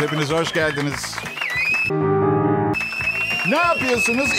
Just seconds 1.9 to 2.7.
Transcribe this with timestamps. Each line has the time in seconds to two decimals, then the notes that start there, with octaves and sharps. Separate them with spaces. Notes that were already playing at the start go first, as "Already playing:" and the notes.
Already playing: D#3 G4
2.01 G#2 G4
2.22 A#1 G#4
2.44 G#2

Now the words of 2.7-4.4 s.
Ne yapıyorsunuz?